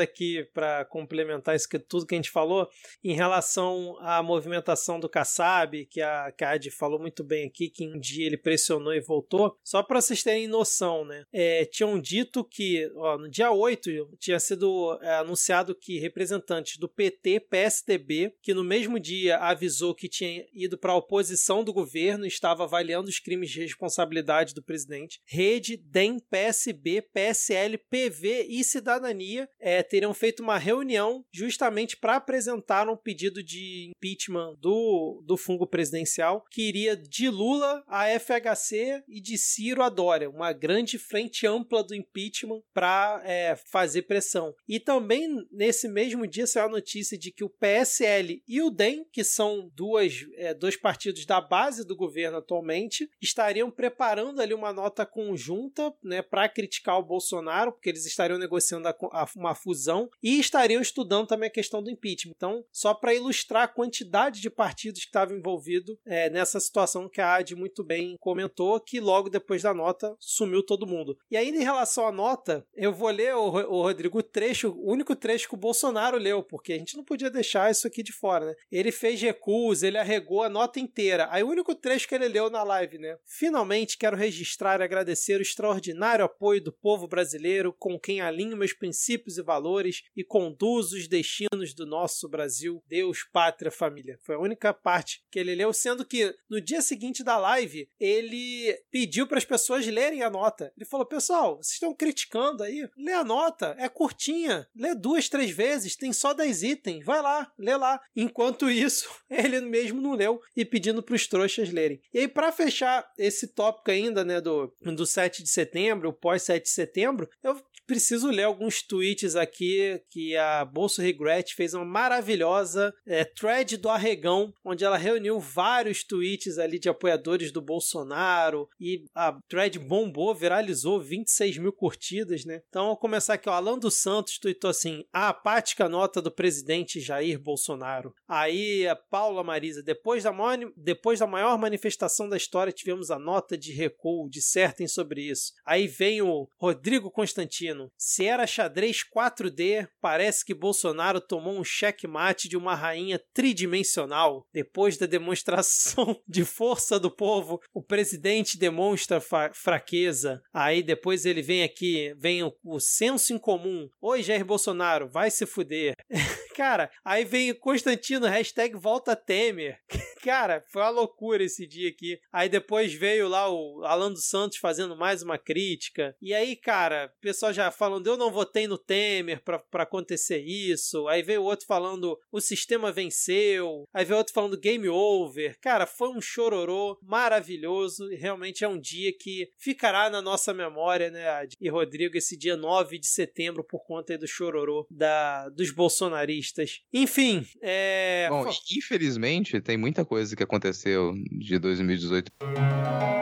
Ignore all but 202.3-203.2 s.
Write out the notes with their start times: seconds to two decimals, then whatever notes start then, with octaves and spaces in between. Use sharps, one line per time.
202.41 C#3
202.56 C#3
202.70 D#4
202.85 B3
203.00 G#3